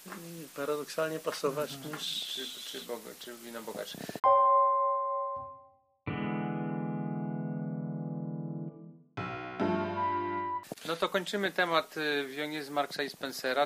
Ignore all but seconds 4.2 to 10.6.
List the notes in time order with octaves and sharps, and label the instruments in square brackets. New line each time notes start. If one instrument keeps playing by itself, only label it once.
[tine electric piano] C#5 G5 C6
[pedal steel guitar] D3 E3 G#3 B3
[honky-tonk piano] B1
[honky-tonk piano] G2 F3 [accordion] A3
[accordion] B5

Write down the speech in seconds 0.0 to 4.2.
paradoksalnie pasować niż... Czy, czy, boga, czy wino bogacze.